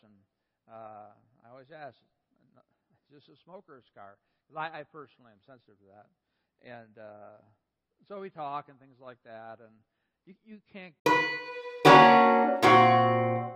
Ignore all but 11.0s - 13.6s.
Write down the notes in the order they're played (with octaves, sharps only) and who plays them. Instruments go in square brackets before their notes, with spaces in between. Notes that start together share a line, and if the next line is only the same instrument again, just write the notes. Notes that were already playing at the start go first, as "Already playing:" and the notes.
[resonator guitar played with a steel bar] B4
A#3 C#4 D4 F#4 B4
A#2 C4 F#4